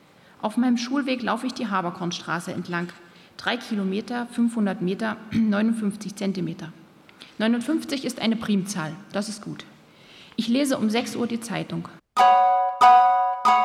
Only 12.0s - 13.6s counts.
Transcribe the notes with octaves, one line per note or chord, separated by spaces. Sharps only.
C#5 F#5 B5 D#6
C#5 F#5 B5 D#6
C#5 F#5 B5 D#6